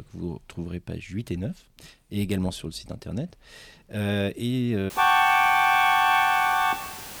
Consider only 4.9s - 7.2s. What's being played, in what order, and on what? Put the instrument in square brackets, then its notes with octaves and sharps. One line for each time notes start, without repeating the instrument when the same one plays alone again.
[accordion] F#5 G5 A5 C#6 D6